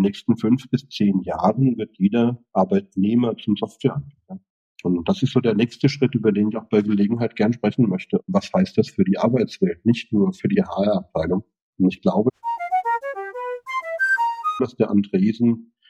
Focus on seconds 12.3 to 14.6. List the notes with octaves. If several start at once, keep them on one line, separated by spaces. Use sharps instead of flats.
A#5
F5
F#5
A#4
C#5
G4
B4
C6
E5
G6
A#5
D#6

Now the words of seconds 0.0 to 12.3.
nächsten fünf bis zehn Jahren wird jeder Arbeitnehmer zum Softwareanbieter. Und das ist so der nächste Schritt, über den ich auch bei Gelegenheit gern sprechen möchte. Was heißt das für die Arbeitswelt, nicht nur für die HR-Abteilung? Und ich glaube,